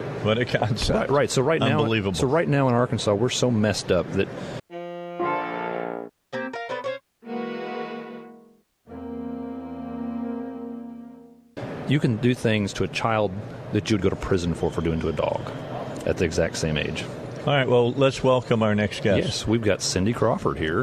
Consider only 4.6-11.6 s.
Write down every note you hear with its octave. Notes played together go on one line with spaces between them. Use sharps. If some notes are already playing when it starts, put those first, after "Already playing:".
F3
A#1 D3 F4 A4
A#3 C4 G4
A#4 F5
B3 A4 C5 D5
C#4 C5 C#5
E3 G#3 A#3 F#4 B4
E2 A#3 C4